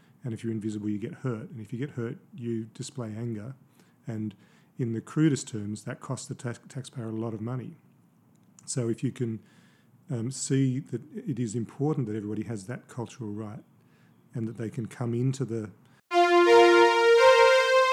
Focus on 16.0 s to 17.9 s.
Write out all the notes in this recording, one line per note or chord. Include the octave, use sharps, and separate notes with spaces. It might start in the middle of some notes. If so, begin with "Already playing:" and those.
F4
A#4
C5
C5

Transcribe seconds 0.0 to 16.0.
And if you're invisible, you get hurt. And if you get hurt, you display anger. And in the crudest terms, that costs the tax- taxpayer a lot of money. So if you can um, see that it is important that everybody has that cultural right, and that they can come into the